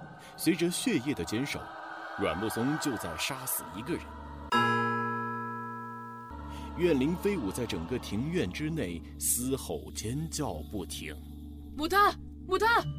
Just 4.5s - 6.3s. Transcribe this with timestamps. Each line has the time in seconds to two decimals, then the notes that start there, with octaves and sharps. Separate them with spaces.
4.52 A#2 G#4 B5 E6 G#6